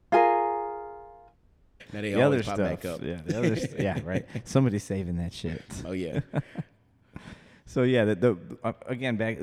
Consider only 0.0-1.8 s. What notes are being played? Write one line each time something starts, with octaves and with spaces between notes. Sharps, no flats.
F4 G#4 A#4 G#5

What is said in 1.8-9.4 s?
Now they the other pop stuff, back up. yeah, the other, st- yeah, right. Somebody's saving that shit. oh yeah. So yeah, the, the uh, again back.